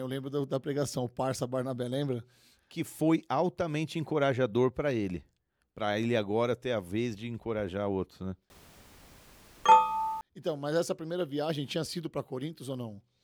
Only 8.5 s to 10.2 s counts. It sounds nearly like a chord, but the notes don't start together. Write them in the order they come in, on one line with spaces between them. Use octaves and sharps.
D6 A5 D#6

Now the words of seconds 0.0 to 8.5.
Eu lembro da, da pregação, Parça Barnabé, lembra? Que foi altamente encorajador para ele. Para ele agora ter a vez de encorajar outros, né?